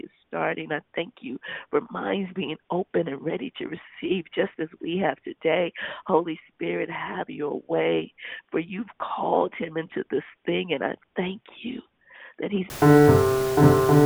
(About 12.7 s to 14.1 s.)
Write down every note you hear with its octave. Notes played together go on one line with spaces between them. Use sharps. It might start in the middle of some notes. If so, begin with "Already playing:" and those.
D3
C3
D3
C3
D3